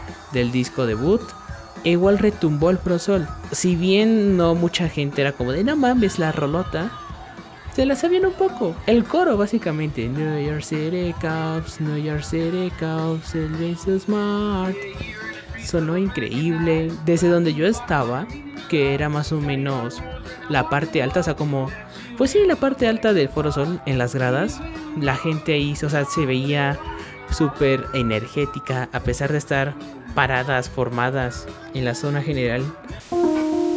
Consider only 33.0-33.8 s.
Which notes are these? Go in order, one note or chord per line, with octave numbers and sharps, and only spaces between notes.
F4
D#4
F4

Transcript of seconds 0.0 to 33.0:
del disco debut. E igual retumbó el prosol. Si bien no mucha gente era como de no mames la rolota se la sabían un poco. El coro, básicamente. New York City Cops, New York City Cops, el so smart. Sonó increíble. Desde donde yo estaba, que era más o menos la parte alta, o sea, como. Pues sí, la parte alta del Foro Sol en las gradas. La gente ahí, o sea, se veía súper energética, a pesar de estar paradas, formadas en la zona general